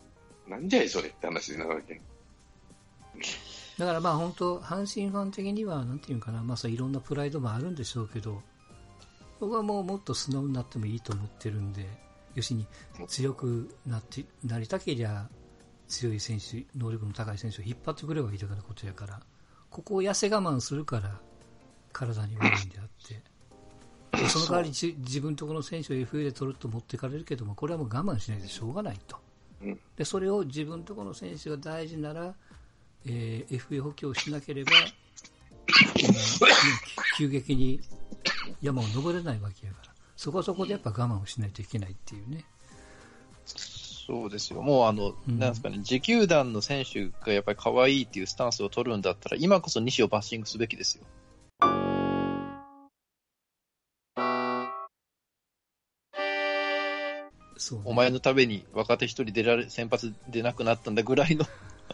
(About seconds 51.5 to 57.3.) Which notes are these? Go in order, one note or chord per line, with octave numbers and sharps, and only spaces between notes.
F#1 C#4 D6
B2 G4 D#5 E5 C#6
D4 G4 D5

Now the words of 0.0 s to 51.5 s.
なんじゃいそれって話になるわけ。だからまあ本当、阪神ファン的には、なんていうかな、まあそういろんなプライドもあるんでしょうけど、僕はもうもっと素直になってもいいと思ってるんで、要するに強くなって、なりたけりゃ、強い選手、能力の高い選手を引っ張ってくればいいということやから、ここを痩せ我慢するから、体に悪いんであって、でその代わりじ自分とこの選手を FA で取ると持ってかれるけども、これはもう我慢しないでしょうがないと。うんで、それを自分とこの選手が大事なら、えー FA 補強しなければ、急激に山を登れないわけやから、そこはそこでやっぱ我慢をしないといけないっていうね。そうですよ。もうあの、うんなんですかね、自球団の選手がやっぱり可愛いっていうスタンスを取るんだったら、今こそ西をバッシングすべきですよ。